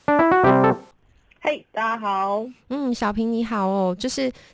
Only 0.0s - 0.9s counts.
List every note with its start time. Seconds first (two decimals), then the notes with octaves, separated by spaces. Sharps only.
0.08 D4
0.19 E4
0.32 F#4
0.44 C3 G3 C4 G4
0.64 A4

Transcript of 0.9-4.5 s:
嘿，大家好。嗯，小平你好哦，就是。